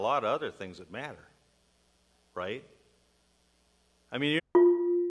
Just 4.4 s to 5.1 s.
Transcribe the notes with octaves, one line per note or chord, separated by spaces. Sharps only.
F4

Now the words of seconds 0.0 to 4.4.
a lot of other things that matter, right? I mean, you